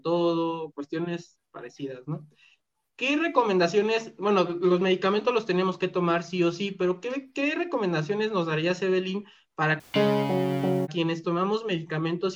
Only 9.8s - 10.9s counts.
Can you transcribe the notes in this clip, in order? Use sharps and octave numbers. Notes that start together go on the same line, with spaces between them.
C#3 G#3
F#3
F#3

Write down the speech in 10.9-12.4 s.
quienes tomamos medicamentos